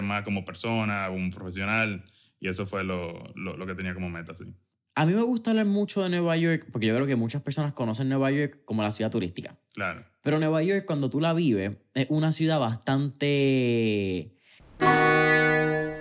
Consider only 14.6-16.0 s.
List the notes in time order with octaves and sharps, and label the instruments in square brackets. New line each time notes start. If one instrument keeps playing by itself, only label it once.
[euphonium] D#3 [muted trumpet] B3 [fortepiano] F#4 C#6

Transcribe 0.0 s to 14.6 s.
más como persona, como profesional. Y eso fue lo, lo, lo que tenía como meta, sí. A mí me gusta hablar mucho de Nueva York porque yo creo que muchas personas conocen Nueva York como la ciudad turística. Claro. Pero Nueva York, cuando tú la vives, es una ciudad bastante